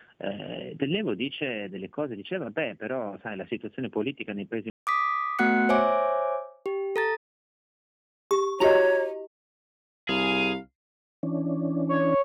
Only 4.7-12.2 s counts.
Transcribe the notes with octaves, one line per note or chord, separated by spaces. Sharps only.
D6 D#6 B6
A3 B3 F#4 F#5 F#6 C#7
C5 C#5 E5 G#5 D6
G4
A4 A#5 A6
G4 C#6
E4 F#4 G4 C#5 D#5 A#5 F7
C2 G#4 F5
E3 C#4 D4
C#5